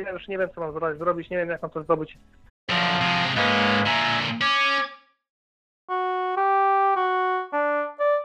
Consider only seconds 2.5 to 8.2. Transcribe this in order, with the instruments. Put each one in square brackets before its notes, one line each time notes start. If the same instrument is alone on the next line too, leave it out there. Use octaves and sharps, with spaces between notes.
[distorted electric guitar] F#2 D3 [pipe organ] F3
[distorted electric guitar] C3 G#3
[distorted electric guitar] G#2 C#4 [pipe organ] G#3 A#3 B4
[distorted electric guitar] A#2 D3 [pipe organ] E5 G#5 A#5
[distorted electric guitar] C#4 [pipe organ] D6 G#6
[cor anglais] F#4
G4
F#4
D4
D5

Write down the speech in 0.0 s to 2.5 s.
Ja już nie wiem, co mam zro- zrobić, nie wiem, jak mam to zdobyć.